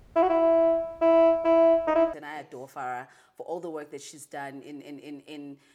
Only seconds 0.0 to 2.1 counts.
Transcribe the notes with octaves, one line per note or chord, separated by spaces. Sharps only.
E4
F#4
E4
E4
E4
D#4
E4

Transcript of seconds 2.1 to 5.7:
and I adore Farah for all the work that she's done in in in, in